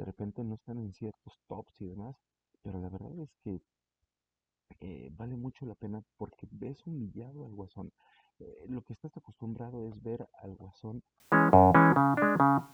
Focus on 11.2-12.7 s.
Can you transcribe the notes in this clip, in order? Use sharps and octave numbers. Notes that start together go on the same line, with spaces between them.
E3 G#3 C#4
F#2
E3 G#3 C#4
C#3
G#3 D4
C#3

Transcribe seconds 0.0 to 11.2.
repente no están en ciertos tops y demás, pero la verdad es que eh, vale mucho la pena porque ves humillado al guasón. Eh, lo que estás acostumbrado es ver al guasón